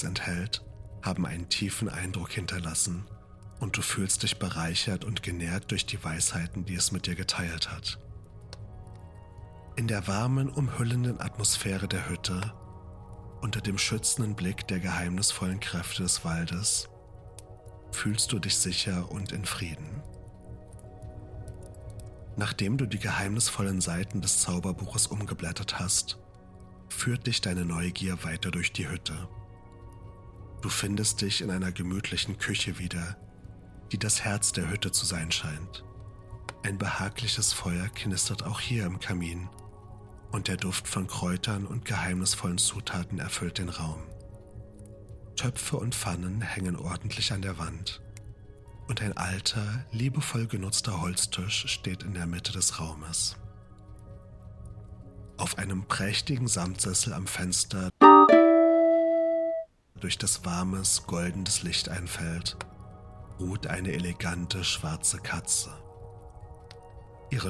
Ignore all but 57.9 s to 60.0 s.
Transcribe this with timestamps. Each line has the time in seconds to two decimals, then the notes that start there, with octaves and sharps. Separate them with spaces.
58.01 D4 G4 A#5 D#6
58.29 E4 D5 E5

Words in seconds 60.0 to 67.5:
durch das warmes, goldenes Licht einfällt, ruht eine elegante schwarze Katze. Ihre